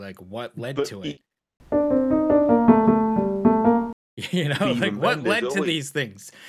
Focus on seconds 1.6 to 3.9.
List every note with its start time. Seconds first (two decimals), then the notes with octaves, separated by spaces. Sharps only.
1.72 D4
1.90 C4
2.10 D#4
2.30 D4
2.49 A#3
2.68 A3
2.87 A3
3.16 G3
3.45 A3
3.64 A#3